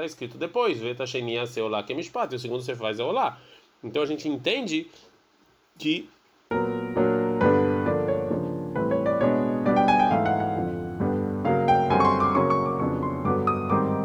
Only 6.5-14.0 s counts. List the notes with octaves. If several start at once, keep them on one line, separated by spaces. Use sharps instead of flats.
A#2 F#3 B3 A#4
A#2 F#3 A#3 D4
G2 D3 G3 B3 D4 B4
D3 F3 A#3 D4 D5
C#5
C#3 F3 A#3 D4
A2 E3 G3 C4 B4
C#5
D5
B2 G#3 B3 D4 C#5
B2 G3 B3 D4 D5
G5
G#5
G5
G#2 E3 A3 F5
F#5
F#5
F2 D3 F3
G2 D3 G3 B3 D4
C#3 F#3 A#3 F5
G5
F#2 D3 G3 C4 G#5
C#6
C6
D6
C#3 F#3 A#3 C#4 C#6
C#6
D6
F2 C#3 F#3 B3 D4 C#6
C6
G2 D3 F#3 B3 D6
D#6
G#2 D#3 G3 C4 D6